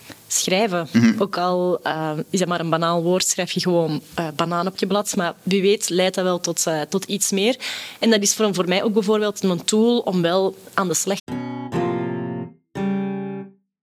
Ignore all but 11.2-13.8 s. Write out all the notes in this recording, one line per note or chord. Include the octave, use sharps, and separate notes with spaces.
B2 C#4
A2 C3 F3 A3 A#3 F4
C#3 G3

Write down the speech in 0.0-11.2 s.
schrijven. Mhm. Ook al uh, is dat maar een banaal woord, schrijf je gewoon uh, banaan op je blad. Maar wie weet leidt dat wel tot, uh, tot iets meer. En dat is voor, voor mij ook bijvoorbeeld een tool om wel aan de slag